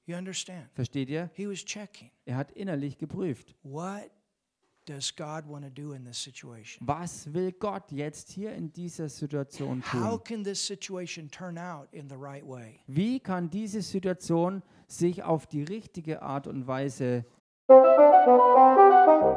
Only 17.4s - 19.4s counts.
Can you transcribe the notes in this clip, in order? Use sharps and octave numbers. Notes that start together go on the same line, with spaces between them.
C4
E5
D4
F#5
B3
B4
C4
G4
F#5
D#4
C2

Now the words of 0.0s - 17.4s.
You understand? Versteht ihr? He was checking. Er hat innerlich geprüft. What does God want to do in this situation? Was will Gott jetzt hier in dieser Situation How tun? can this situation turn out in the right way? Wie kann diese Situation sich auf die richtige Art und Weise